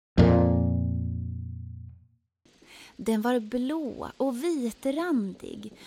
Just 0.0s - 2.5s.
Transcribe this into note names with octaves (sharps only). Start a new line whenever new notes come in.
F2 A#2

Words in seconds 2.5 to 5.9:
Den var blå och vitrandig